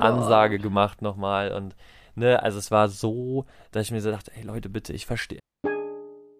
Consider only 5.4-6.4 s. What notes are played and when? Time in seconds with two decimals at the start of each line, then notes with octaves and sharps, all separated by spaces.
5.64 D4 G#4 G#5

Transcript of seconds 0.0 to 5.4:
Ansage gemacht nochmal und ne, also es war so, dass ich mir so dachte, ey Leute, bitte, ich verstehe,